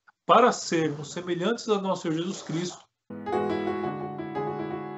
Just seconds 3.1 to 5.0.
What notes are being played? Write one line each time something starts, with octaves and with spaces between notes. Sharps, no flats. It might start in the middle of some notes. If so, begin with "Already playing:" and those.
Already playing: G#2 E3 G#3 B3
G#4
G#2 E3 G#3 B3 F#4
E4
F#4
D3 G#3 D4 F#4
F#4
E4
D3 G#3 D4 G#4
F#4
E4
F#4